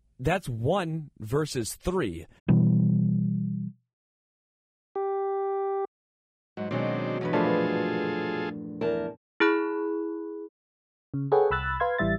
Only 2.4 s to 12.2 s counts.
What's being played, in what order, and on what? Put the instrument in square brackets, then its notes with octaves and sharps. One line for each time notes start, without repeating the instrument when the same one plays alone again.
[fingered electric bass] B2 E3 G3
[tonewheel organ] G4
[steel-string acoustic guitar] G#2 [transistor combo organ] F#3
[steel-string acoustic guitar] B2 F#3 G#3 [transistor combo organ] D#3 C4 D4
[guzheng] E2 G2 B4
[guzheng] E2 A#2 [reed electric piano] F3 A3 D4 [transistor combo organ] F4 G#4 A4
[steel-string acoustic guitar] E2 A#4 A5
[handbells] E4 G#4 B5 F#6
[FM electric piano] C#3
G#4 A4 B4 C#5 F#5 G5
C2 B5 E6 F#6 A6
B4 F5 C6 G#6
A1 E3 G3 E5 A6